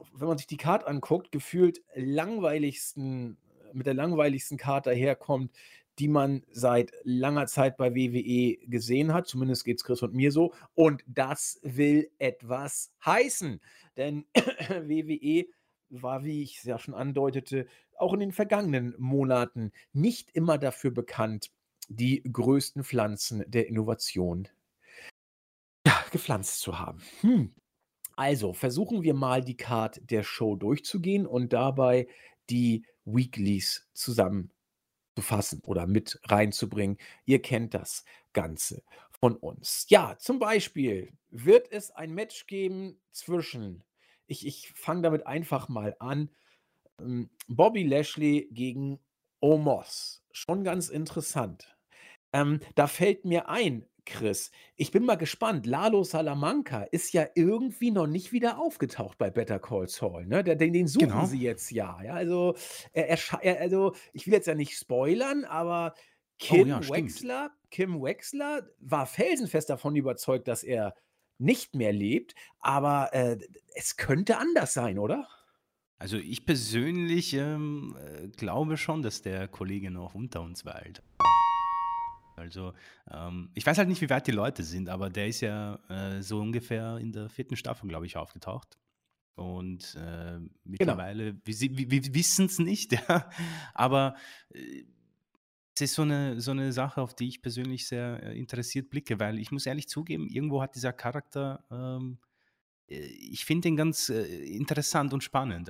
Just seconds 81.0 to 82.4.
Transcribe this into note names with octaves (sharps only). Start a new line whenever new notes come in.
A#5 C#6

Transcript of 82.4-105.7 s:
Also ähm, ich weiß halt nicht, wie weit die Leute sind, aber der ist ja äh, so ungefähr in der vierten Staffel, glaube ich, aufgetaucht. Und äh, Genau. mittlerweile, wir, sie- wir, wir wissen es nicht, ja. aber äh, es ist so eine, so eine Sache, auf die ich persönlich sehr äh, interessiert blicke, weil ich muss ehrlich zugeben, irgendwo hat dieser Charakter ähm, äh, ich finde den ganz äh, interessant und spannend.